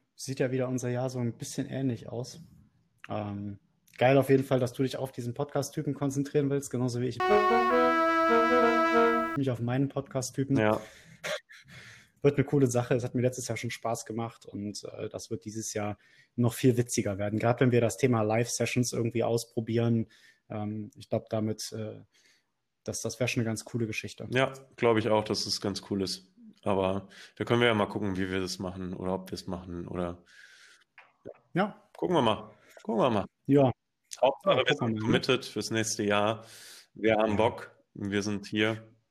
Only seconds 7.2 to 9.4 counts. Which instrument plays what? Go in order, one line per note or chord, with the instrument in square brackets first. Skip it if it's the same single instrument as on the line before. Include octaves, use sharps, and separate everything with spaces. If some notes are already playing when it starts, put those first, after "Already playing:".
Already playing: [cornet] F#4
[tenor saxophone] G#3
A#3
[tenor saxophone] B3 [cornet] E4
[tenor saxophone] A#3
B3
A#3
A#3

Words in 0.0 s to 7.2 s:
sieht ja wieder unser Jahr so ein bisschen ähnlich aus. Ähm, geil auf jeden Fall, dass du dich auf diesen Podcast-Typen konzentrieren willst, genauso wie ich